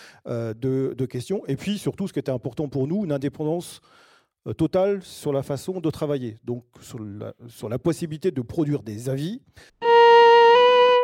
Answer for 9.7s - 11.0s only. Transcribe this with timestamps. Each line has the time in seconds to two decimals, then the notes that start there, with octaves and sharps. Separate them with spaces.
9.86 A#4
10.55 B4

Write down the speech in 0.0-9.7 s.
de, de questions. Et puis surtout, ce qui était important pour nous, une indépendance euh, total sur la façon de travailler, donc sur la, possibilité de produire des avis,